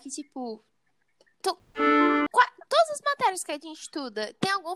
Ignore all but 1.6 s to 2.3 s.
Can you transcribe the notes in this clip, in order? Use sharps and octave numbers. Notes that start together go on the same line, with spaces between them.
D4 A4
F4
G4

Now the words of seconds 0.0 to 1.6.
que, tipo. Tu-